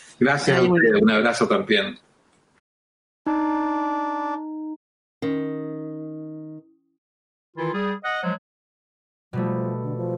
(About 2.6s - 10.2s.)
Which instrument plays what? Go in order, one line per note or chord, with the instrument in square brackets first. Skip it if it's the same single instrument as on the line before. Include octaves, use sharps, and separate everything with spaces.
[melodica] D4 [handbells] D#4
[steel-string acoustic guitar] D#3 [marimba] C#4
[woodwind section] D#3 E3 E4 F4
G3 G#4
D#5 F#5
F3 F#3 G#3
[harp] B2 G3 A3 [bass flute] F3
[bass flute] D3
F3